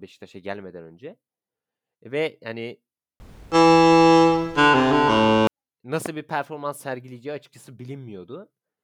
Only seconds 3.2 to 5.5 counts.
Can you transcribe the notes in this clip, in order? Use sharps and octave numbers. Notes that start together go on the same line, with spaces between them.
E3
D3
C3
D3
A2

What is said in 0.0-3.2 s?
Beşiktaş'a gelmeden önce. Ve hani